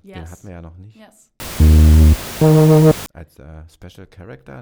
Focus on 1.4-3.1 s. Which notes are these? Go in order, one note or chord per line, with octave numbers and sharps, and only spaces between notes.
D#2
D#3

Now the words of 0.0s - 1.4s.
Den Yes. hatten wir ja noch nicht. Yes,